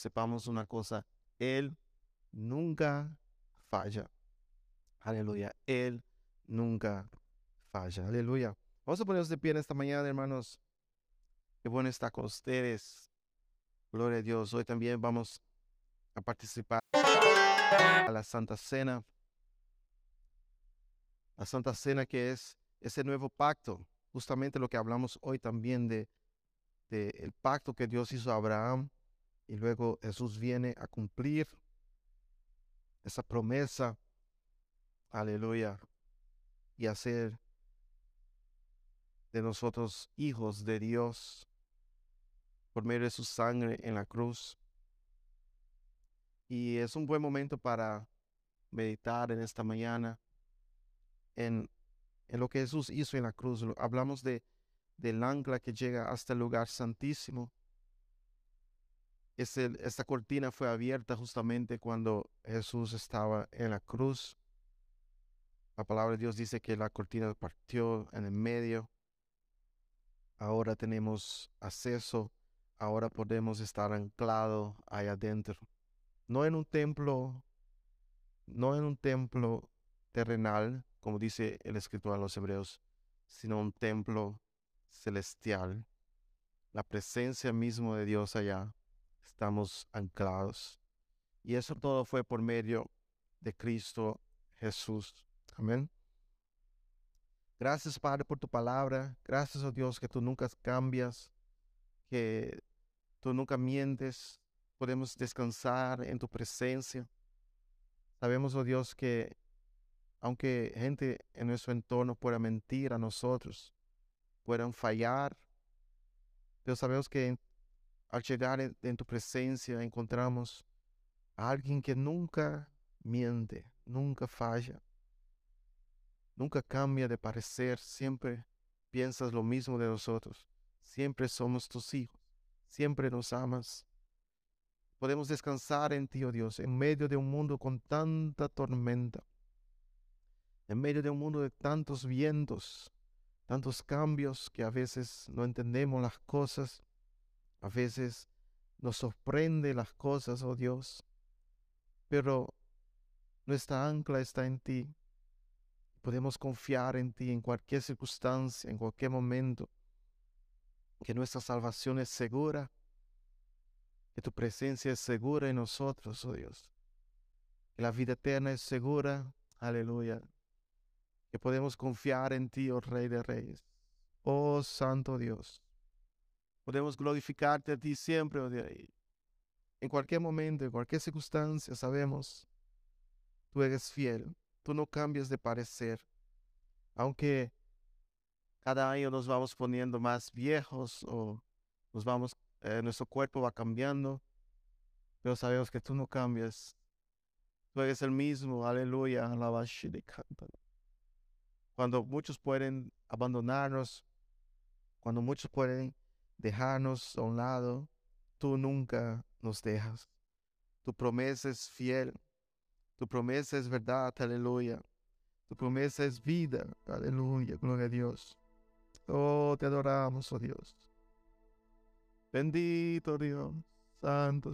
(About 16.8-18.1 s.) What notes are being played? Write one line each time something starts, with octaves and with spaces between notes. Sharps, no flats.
C4 D4
B3 C#4 A4
G#3 A#3
G3 A3 A4
G4
G#4
G3
E3 F#3 F#4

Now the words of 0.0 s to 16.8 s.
sepamos una cosa, Él nunca falla. Aleluya, Él nunca falla. Aleluya. Vamos a ponernos de pie en esta mañana, hermanos. Qué bueno estar con ustedes. Gloria a Dios. Hoy también vamos a participar